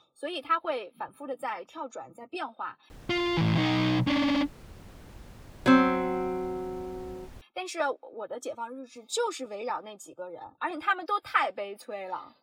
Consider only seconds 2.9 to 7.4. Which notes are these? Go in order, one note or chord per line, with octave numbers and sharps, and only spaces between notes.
F4
A2 E3
B1 D#4
C#4 D4
F#3 C4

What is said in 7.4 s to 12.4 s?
但是我的解放日志就是围绕那几个人，而且他们都太悲催了。